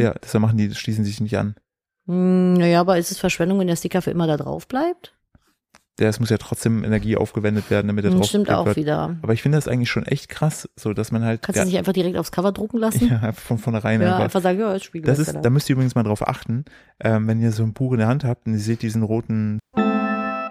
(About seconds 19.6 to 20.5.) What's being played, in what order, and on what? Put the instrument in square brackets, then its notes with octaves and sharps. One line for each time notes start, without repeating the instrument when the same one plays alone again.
[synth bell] G#3 [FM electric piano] A3 A6 [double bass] C4 [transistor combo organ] E5